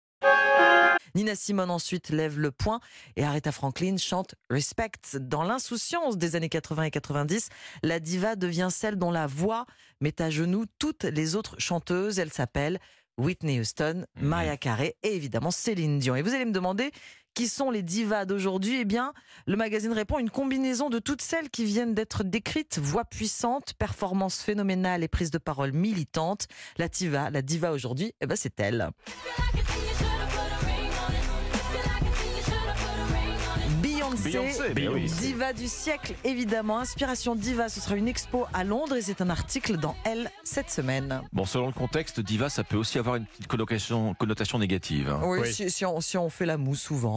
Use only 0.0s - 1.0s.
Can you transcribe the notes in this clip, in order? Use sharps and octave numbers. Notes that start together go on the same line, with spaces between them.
G#4 C#5 G5 G#5
F4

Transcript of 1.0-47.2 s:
Nina Simone ensuite lève le poing et Aretha Franklin chante Respect. Dans l'insouciance des années 80 et 90, la diva devient celle dont la voix met à genoux toutes les autres chanteuses. Elle s'appelle Whitney Houston, Mariah Carey et évidemment Céline Dion. Et vous allez me demander qui sont les divas d'aujourd'hui? Eh bien, le magazine répond une combinaison de toutes celles qui viennent d'être décrites, voix puissante, performance phénoménale et prise de parole militante. La diva, la diva aujourd'hui, eh ben c'est elle. Beyoncé, Beyoncé, ben oui. diva du siècle, évidemment. Inspiration diva, ce sera une expo à Londres et c'est un article dans Elle cette semaine. Bon, selon le contexte, diva, ça peut aussi avoir une petite connotation, connotation négative. hein. Oui, Oui. Si, si on, si on fait la moue souvent,